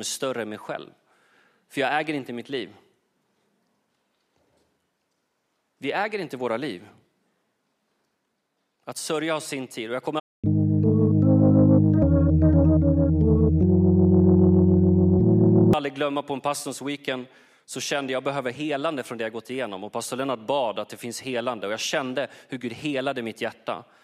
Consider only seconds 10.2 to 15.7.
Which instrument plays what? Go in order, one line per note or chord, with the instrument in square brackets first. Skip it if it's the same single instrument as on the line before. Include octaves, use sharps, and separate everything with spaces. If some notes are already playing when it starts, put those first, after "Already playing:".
[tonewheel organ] G#2 D#3
A3
C4
D#4
E2 D#3 C#4
D#4
C#4
D#4
C#4
A3
F#2 E3 F#3
A2 E3